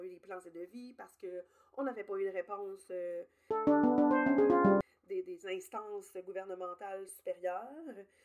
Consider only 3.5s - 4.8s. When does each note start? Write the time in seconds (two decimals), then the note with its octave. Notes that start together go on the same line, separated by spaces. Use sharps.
3.51 A4
3.67 D4
3.83 B3
3.98 D4
4.11 C5
4.26 C#4
4.38 G#4
4.50 F4
4.65 G3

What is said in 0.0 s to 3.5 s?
eu les plans et devis, parce qu'on n'avait pas eu de réponse euh,